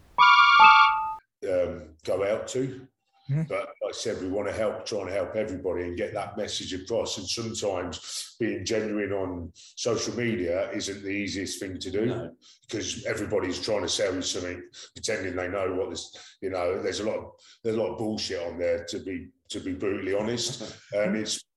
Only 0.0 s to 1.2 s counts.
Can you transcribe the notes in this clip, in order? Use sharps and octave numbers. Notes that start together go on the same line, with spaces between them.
B5 C#6 D6 F6
A5 D#6 E7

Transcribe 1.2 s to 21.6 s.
um, go out to. Mm-hmm. But like I said, we want to help, trying to help everybody and get that message across. And sometimes being genuine on social media isn't the easiest thing to do no. because everybody's trying to sell you something, pretending they know what this. You know, there's a lot of there's a lot of bullshit on there to be to be brutally honest, and it's